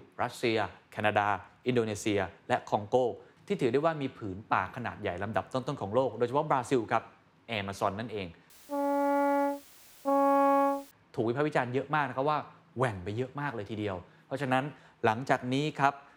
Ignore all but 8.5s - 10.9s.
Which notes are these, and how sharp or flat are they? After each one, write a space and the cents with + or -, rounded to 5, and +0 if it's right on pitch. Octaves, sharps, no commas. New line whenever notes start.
C#4 +30
C#4 +5